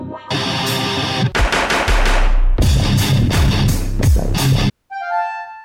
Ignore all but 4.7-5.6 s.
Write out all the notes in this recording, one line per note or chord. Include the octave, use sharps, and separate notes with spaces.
G5
F5
A5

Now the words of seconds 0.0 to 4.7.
Carpe